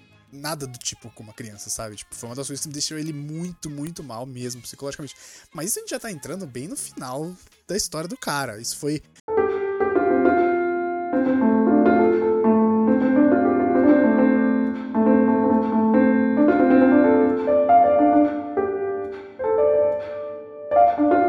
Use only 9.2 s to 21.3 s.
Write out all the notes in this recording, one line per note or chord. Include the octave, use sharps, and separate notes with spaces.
A4
G4
G4
F4
C4
F4
C4
C4
A3
F4
D4
F4
A4
A4
A3
C4
C4
D4
F4
G4
F4
C4
D4
C4
A3
C4
A3
C4
A3
C4
A3
A3
C4
D4
F4
C4
C4
C4
D4
A4
A4
D5
F5
D5
D4
D4
G4
C5
A4
D5
D5
D5
F5
D4
F4